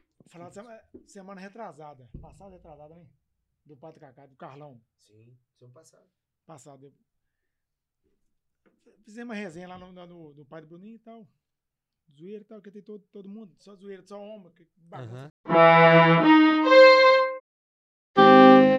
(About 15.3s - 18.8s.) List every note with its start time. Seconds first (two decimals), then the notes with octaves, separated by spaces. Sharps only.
15.50 E3
16.21 D#4
16.66 C5
18.17 G#1 C4 G4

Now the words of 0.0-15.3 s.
Falar de semana, semana retrasada. Passada retrasada, né? do pai do Cacá, do Carlão, Sim, semana passada. passado. Eu- Fizemos uma resenha lá no, no, no- no pai do Bruninho e tal. Zoeira e tal, que tem todo, todo mundo, só zoeira, só homem, que bagunça Aham.